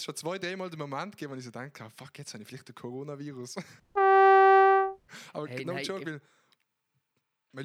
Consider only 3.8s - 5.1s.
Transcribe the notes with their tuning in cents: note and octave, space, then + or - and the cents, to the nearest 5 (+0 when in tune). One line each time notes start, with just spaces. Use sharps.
G4 -20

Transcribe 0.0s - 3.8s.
schon zwei, drei Mal den Moment gegeben, wo ich so denke, ah, fuck, jetzt habe ich vielleicht den Coronavirus.